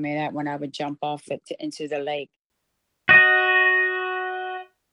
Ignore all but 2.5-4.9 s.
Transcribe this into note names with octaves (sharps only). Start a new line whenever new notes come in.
F#4 D#5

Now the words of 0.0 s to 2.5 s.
me that when I would jump off it to, into the lake.